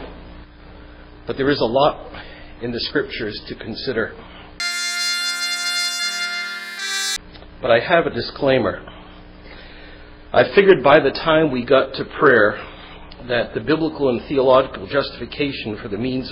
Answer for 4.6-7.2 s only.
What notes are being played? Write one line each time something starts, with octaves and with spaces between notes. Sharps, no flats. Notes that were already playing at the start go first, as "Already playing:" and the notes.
Already playing: A#3 F4 F5
G3 C4 F4
G3 A#3 F4
A3 E4 G4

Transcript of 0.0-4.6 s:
But there is a lot in the scriptures to consider